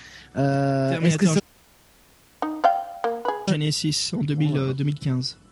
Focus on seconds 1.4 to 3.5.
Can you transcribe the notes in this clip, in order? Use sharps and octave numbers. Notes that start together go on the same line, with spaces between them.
D#4
D5 F5 G5
A#3
G#4 B4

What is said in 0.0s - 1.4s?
euh, que Terminator ça...